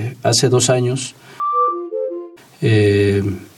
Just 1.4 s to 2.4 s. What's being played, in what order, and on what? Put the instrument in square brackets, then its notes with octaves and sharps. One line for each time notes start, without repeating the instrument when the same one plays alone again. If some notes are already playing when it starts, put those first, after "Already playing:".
Already playing: [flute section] D6
B4
F4
A4 C5
F4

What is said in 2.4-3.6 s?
eh,